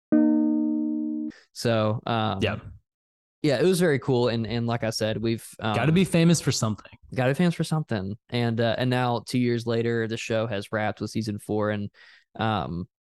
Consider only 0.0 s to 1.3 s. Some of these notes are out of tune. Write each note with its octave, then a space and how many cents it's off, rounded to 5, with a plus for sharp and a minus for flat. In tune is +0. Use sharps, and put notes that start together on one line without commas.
A#3 +10 D#4 -30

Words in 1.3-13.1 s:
So um yeah, yeah, it was very cool. And and like I said, we've um, got to be famous for something. got to be fans for something. And uh, and now two years later, the show has wrapped with season four, and um